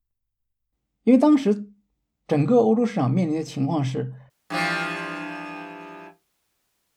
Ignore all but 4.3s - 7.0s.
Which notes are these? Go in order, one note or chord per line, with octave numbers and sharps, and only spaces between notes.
G2 E3 F3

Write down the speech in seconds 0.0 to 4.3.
因为当时整个欧洲市场面临的情况是，